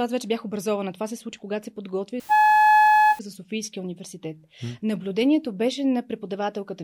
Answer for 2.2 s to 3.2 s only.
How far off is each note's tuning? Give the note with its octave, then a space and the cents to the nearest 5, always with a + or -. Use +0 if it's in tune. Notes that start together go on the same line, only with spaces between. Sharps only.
G#5 +45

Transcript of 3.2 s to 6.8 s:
за Софийския университет. Наблюдението беше на преподавателката